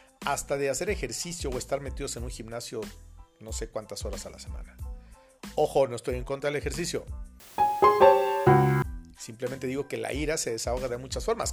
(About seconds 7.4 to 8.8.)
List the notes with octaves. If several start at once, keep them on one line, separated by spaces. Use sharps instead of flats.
G#5
G#4 C6
G4 C5 C#5 A5
C#2 F#4